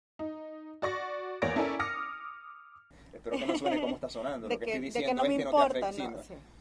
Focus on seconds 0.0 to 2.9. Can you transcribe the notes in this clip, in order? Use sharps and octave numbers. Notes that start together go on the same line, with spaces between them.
D#4
F#4 D5 C#6 A#6
E2 A#3 C#5 D5 A#6 D7
C#4 E4 A4 A#4 D5 G#5
D6 D#6 F6 A#6 C#7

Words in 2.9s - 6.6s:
espero que no suene como está sonando. lo que, estoy diciendo es que no te afecte.